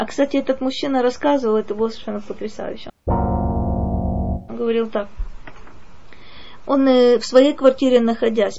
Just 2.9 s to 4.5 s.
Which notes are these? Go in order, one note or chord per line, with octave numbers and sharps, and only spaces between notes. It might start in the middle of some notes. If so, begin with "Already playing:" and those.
D1 C2 F#2 A#2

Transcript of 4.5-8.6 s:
Он говорил так. Он э, в своей квартире находясь